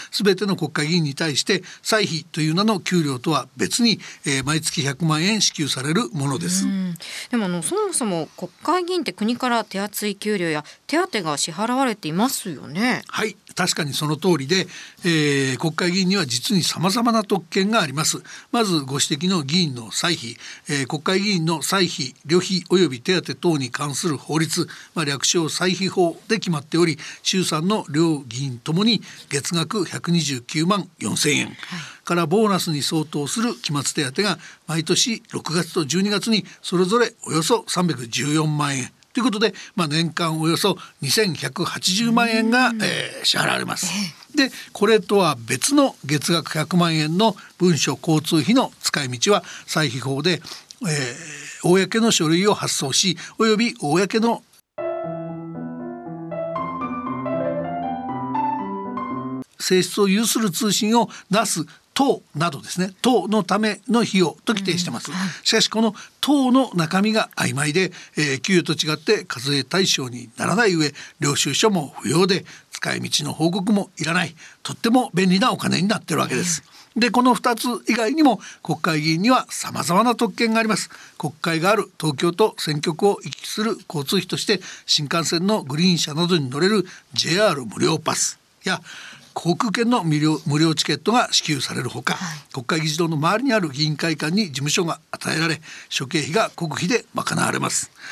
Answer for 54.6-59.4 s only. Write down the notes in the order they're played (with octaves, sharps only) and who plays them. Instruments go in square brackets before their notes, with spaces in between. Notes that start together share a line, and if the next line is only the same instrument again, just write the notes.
[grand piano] F4 E5
E3
E3
B3
F4
E3
E3 E5
F2 C6
B3 D6
C3 C6
E5
E3
C5
D5
F2
F5
B3 G5
C3 B5
D4 A5
G3 B5
B3
C6
C3